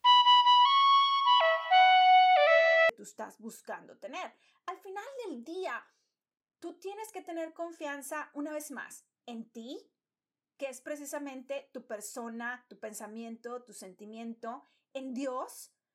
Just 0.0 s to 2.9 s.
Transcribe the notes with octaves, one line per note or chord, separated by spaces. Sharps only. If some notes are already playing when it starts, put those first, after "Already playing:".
B5
B5
B5
C#6
B5
E5
F#5
D5
E5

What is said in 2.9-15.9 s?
tú estás buscando tener. Al final del día, tú tienes que tener confianza una vez más en ti, que es precisamente tu persona, tu pensamiento, tu sentimiento, en Dios,